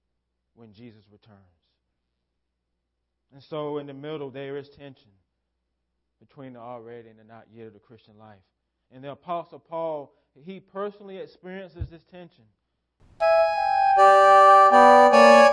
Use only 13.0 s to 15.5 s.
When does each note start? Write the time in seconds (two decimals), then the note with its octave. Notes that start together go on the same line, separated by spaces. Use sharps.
13.21 E5 G#5
13.58 G5
13.98 G4 D5
14.72 B3 D5 G5
15.12 A#3 C#5 D5 G#5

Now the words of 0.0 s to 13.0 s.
when Jesus returns. And so, in the middle, there is tension between the already and the not yet of the Christian life. And the Apostle Paul, he personally experiences this tension.